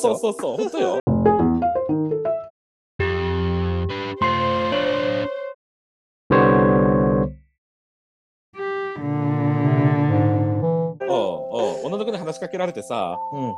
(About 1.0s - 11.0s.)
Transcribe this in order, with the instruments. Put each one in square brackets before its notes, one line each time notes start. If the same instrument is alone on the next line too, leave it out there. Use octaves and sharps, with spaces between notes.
[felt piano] F1
G#4
E2
F5
C5
D#3
A4
E5
[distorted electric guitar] F2 [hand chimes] G4
[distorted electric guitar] D4 B4
[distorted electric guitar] A3 F4 [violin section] C5 [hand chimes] C6 C7
[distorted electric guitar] D4 F4 [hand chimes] C#5
[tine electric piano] C2 D3 G3 B3 C5 C#5
[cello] G4
A#2 D3
[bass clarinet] C3
G#2
E3